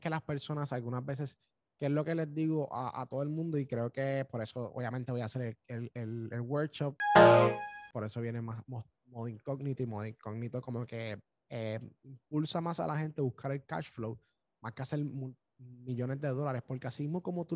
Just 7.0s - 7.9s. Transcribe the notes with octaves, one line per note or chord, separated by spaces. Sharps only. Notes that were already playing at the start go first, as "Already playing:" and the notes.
Already playing: G#5
A#2 F3 G#3